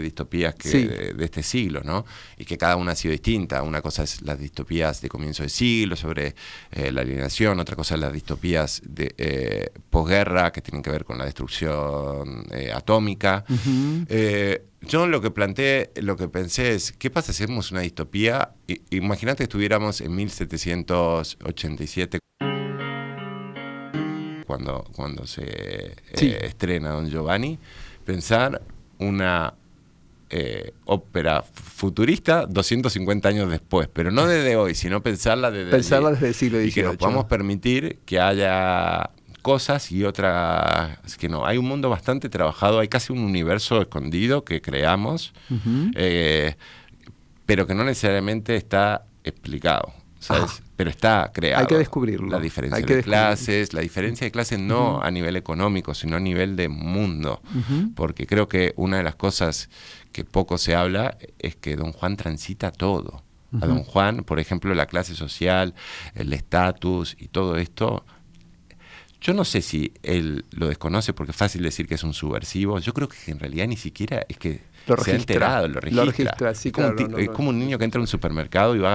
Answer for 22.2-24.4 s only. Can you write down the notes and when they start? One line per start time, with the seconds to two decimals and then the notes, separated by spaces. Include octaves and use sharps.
22.41 C#3 G3
22.79 A#3 C#4
23.18 G3
23.56 A#3 C#4
23.94 D#3 G3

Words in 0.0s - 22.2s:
distopías que, de, este siglo, ¿no? Y que cada una ha sido distinta. Una cosa es las distopías de comienzo de siglo, sobre eh, la alienación, otra cosa es las distopías de eh, posguerra, que tienen que ver con la destrucción eh, atómica. Yo lo que planteé, lo que pensé es, ¿qué pasa si hacemos una distopía? Imagínate que estuviéramos en 1787